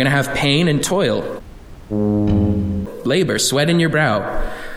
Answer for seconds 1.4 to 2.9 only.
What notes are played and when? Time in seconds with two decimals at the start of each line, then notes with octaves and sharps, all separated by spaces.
1.91 G#2
2.27 F2 G3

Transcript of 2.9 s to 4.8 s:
labor, sweat in your brow.